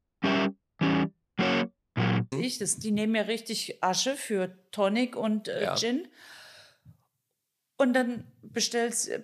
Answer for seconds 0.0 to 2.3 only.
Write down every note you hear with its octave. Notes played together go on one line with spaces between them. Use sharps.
G3 C#4 G4 A#4 E5
E3 G3 C#4
F#3 A#3 C#4 F#4 C#5
A#2 F#3 A#3